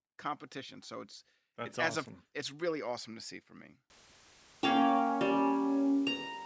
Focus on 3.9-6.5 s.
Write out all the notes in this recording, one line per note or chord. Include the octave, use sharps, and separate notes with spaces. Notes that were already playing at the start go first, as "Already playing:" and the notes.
A#3 C#4 F5 G5
G3
A#5